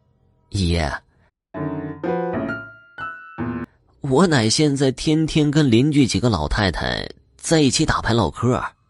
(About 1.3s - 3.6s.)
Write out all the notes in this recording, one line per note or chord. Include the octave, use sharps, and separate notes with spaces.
F#2 D3 D#3
F3 F#4 B4
A#1 A2 C#3
F6
E6 F#6
E2 A#2